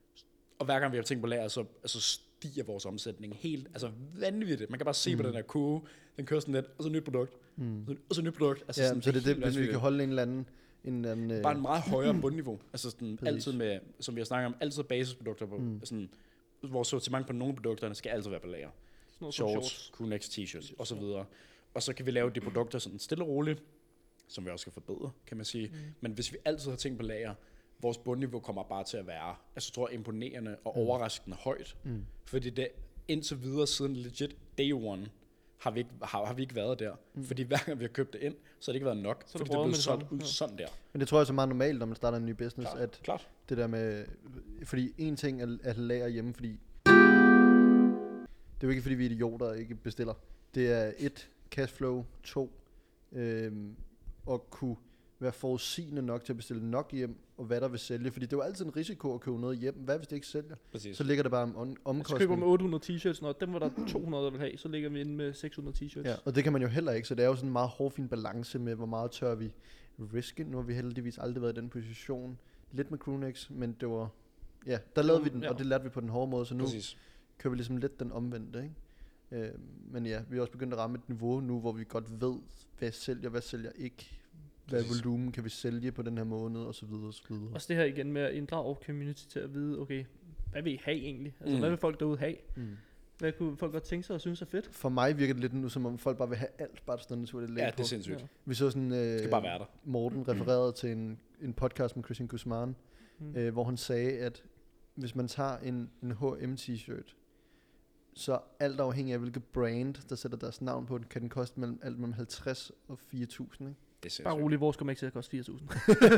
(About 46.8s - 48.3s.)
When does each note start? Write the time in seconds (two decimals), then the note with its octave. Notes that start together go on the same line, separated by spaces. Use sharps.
46.86 G#3 B3 F4 G4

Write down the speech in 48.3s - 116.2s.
det er jo ikke fordi vi er idioter og ikke bestiller. Det er et, cashflow, to, øhm, at kunne være forudsigende nok til at bestille nok hjem, og hvad der vil sælge. Fordi det er jo altid en risiko at købe noget hjem. Hvad hvis det ikke sælger? Præcis. Så ligger der bare om om- Så køber omkostning. med 800 t-shirts, når dem var der 200, der vil have, så ligger vi inde med 600 t-shirts. Ja, og det kan man jo heller ikke, så det er jo sådan en meget hårfin balance med, hvor meget tør vi riske. Nu har vi heldigvis aldrig været i den position. Lidt med Crewnex, men det var... Ja, der lavede vi den, Ja. og det lærte vi på den hårde måde, så nu Præcis. kører vi ligesom lidt den omvendte, ikke? Øh, men ja, vi er også begyndt at ramme et niveau nu, hvor vi godt ved, hvad sælger, hvad sælger ikke, hvad Præcis. volumen kan vi sælge på den her måned, og så videre, og så videre. Også det her igen med at inddrage community til at vide, okay, hvad vil I have egentlig? Altså, Mm. mm. hvad vil folk derude have? Mm. Hvad kunne folk godt tænke sig og synes er fedt? For mig virker det lidt nu, som om folk bare vil have alt, bare sådan naturligt læg Ja, det er sindssygt. Ja. Vi så sådan, øh, Det skal bare være der. Morten refererede til en, en podcast med Christian Guzman, Mm. øh, hvor han sagde, at hvis man tager en, en H&M t-shirt, så alt afhængig af hvilket brand, der sætter deres navn på den, kan den koste mellem, alt mellem 50 og 4.000. Ikke? Det. Bare rolig, vores kommer ikke til at koste 4.000.